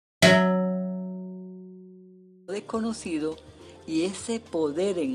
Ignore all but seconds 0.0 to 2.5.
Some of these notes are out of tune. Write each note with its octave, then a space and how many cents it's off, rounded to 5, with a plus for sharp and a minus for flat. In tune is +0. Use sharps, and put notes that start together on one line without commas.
F#3 +0 E5 +0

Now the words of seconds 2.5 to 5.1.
desconocido y ese poder en